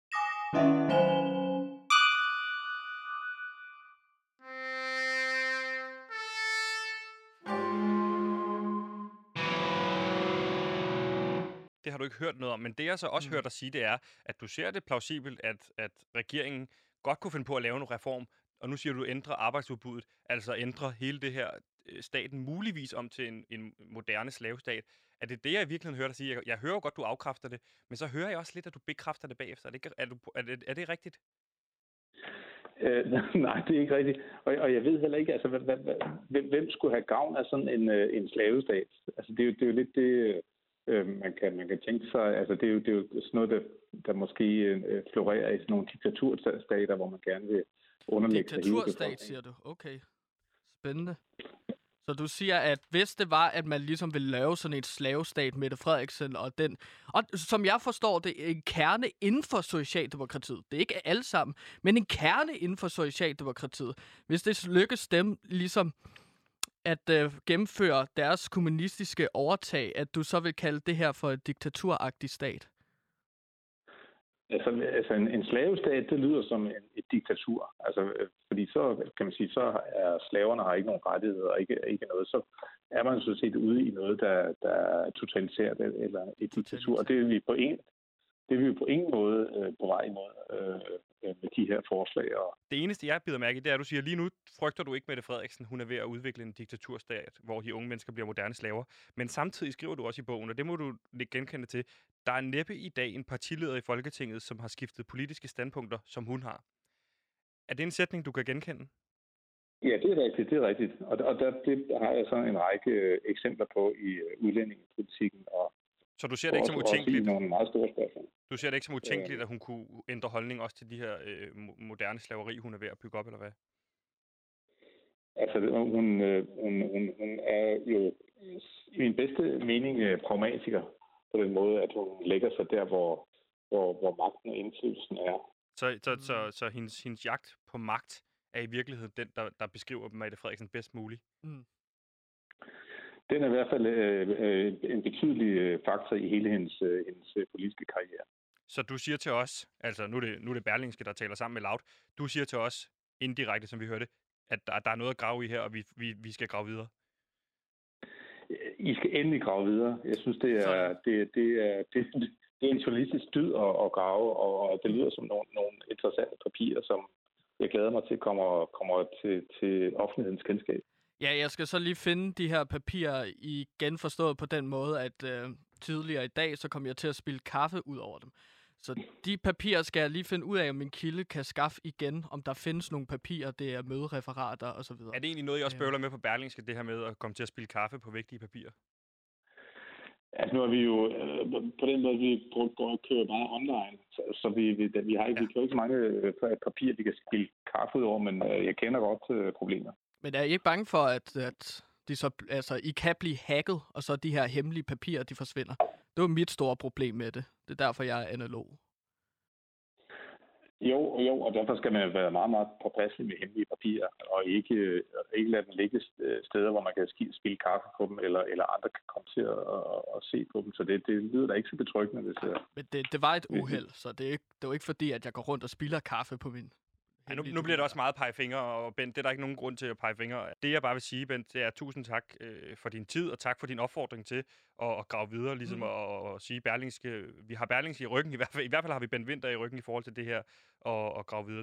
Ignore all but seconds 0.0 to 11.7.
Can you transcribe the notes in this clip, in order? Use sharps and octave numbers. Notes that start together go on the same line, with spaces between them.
G#5 D6 D#6 A#6 E7
D#3 C#4 E4 D#5 E5 F#5
F#3 C#4 C5 G#5 E7 G7
D6 D#6 F#6
C4
A4
G#2 G#3 F4 G4 D5 C6
E3 F#3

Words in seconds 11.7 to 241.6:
Det har du ikke hørt noget om, men det jeg så også mm. hørt dig sige, det er, at du ser det plausibelt, at, at regeringen godt kunne finde på at lave en reform, og nu siger du, ændre arbejdsudbuddet, altså ændre hele det her øh, staten muligvis om til en, en moderne slavestat. Er det det, jeg i virkeligheden hører dig sige? Jeg, jeg hører jo godt, du afkræfter det, men så hører jeg også lidt, at du bekræfter det bagefter. Er det, er, du, er, det, er det rigtigt? Øh, nej, det er ikke rigtigt. Og, og jeg ved heller ikke, altså, hvad, hvem, hvem skulle have gavn af sådan en, øh, en slavestat? Altså, det er jo, det er jo lidt det, øh, man, kan, man kan tænke sig. Altså, det er jo, det er jo sådan noget, der, der måske øh, florerer i sådan nogle diktaturstater, hvor man gerne vil underlægge sig Diktaturstat, siger du. Okay. Spændende. Så du siger, at hvis det var, at man ligesom ville lave sådan et slavestat, Mette Frederiksen og den... Og som jeg forstår det, en kerne inden for Socialdemokratiet. Det er ikke alle sammen, men en kerne inden for Socialdemokratiet. Hvis det lykkes dem ligesom at øh, gennemføre deres kommunistiske overtag, at du så vil kalde det her for et diktaturagtig stat? Altså, altså en, en slavestat, det lyder som en, et diktatur. Altså, øh, fordi så kan man sige, så er slaverne har ikke nogen rettigheder og ikke, ikke noget. Så er man sådan set ude i noget, der, der er totalitært eller et diktatur. Og det er vi på en, det er vi jo på ingen måde øh, på vej imod øh, øh, med de her forslag. Og Det eneste, jeg bider mærke i, det er, at du siger, lige nu frygter du ikke Mette Frederiksen. Hun er ved at udvikle en diktaturstat, hvor de unge mennesker bliver moderne slaver. Men samtidig skriver du også i bogen, og det må du lidt genkende til, der er næppe i dag en partileder i Folketinget, som har skiftet politiske standpunkter, som hun har. Er det en sætning, du kan genkende? Ja, det er rigtigt, det er rigtigt. Og, og der, det har jeg så en række øh, eksempler på i øh, udlændingepolitikken. Og Så du ser det ikke som utænkeligt? nogle meget store spørgsmål. Du ser det ikke som utænkeligt, at hun kunne ændre holdning også til de her øh, mo- moderne slaveri, hun er ved at bygge op, eller hvad? Altså, hun, øh, hun, hun, hun er jo i min bedste mening øh, pragmatiker på den måde, at hun lægger sig der, hvor, hvor, hvor magten og indflydelsen er. Så, så, så, så hendes, hendes jagt på magt er i virkeligheden den, der, der beskriver Mette Frederiksen bedst muligt. Mm. Den er i hvert fald øh, øh, en betydelig øh, faktor i hele hendes, øh, hendes øh, politiske karriere. Så du siger til os, altså nu er det, nu er det Berlingske, der taler sammen med Loud, du siger til os indirekte, som vi hørte, at der, der er noget at grave i her, og vi, vi, vi skal grave videre. I skal endelig grave videre. Jeg synes, det er, Sådan. det, det er, det, det er en journalistisk dyd at, at grave, og det lyder som nogle, nogle interessante papirer, som jeg glæder mig til kommer, kommer til, til offentlighedens kendskab. Ja, jeg skal så lige finde de her papirer igen forstået på den måde, at øh, tidligere i dag, så kom jeg til at spille kaffe ud over dem. Så de papirer skal jeg lige finde ud af, om min kilde kan skaffe igen, om der findes nogle papirer, det er mødereferater og så videre. Er det egentlig noget, I også Ja. bøvler med på Berlingske, det her med at komme til at spille kaffe på vigtige papirer? Altså nu er vi jo øh, på den måde, vi bruger, går og kører meget online, så, så vi, vi, vi har ikke, ja. vi kan jo ikke så mange øh, papirer, vi kan spille kaffe ud over, men øh, jeg kender godt øh, problemer. Men er I ikke bange for, at, at de så, altså, I kan blive hacket, og så de her hemmelige papirer, de forsvinder? Det var mit store problem med det. Det er derfor, jeg er analog. Jo, jo, og derfor skal man være meget, meget påpasselig med hemmelige papirer, og ikke, øh, ikke lade dem ligge øh, steder, hvor man kan spille kaffe på dem, eller, eller andre kan komme til at, at, at se på dem. Så det, det lyder da ikke så betryggende, hvis jeg... Men det, det var et uheld, så det er, ikke, det var ikke fordi, at jeg går rundt og spilder kaffe på min... Ej, nu, nu bliver det også meget pege fingre, og Bent, det er der ikke nogen grund til at pege fingre. Det jeg bare vil sige, Bent, det er tusind tak øh, for din tid, og tak for din opfordring til at, at grave videre, ligesom mm. at, at sige Berlingske. Vi har Berlingske i ryggen, i hvert fald, i hvert fald har vi Bent Winter i ryggen i forhold til det her, og, og grave videre.